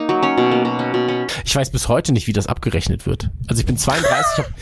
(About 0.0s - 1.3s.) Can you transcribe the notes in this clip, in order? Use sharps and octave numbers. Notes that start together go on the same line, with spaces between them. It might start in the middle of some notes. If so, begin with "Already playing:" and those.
Already playing: A#3 D#4
F#3
C#4 C#5
B2
A#3
B2
C#4
B2
C#4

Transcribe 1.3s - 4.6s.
Ich weiß bis heute nicht, wie das abgerechnet wird. Also ich bin 32,